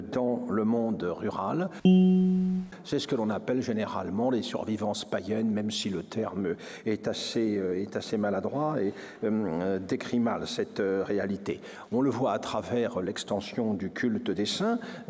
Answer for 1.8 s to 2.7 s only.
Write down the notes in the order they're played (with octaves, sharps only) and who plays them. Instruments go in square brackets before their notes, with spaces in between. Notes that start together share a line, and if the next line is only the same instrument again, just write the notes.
[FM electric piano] F#3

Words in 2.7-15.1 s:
C'est ce que l'on appelle généralement les survivances païennes, même si le terme est assez, est assez maladroit et décrit mal cette réalité. On le voit à travers l'extension du culte des saints,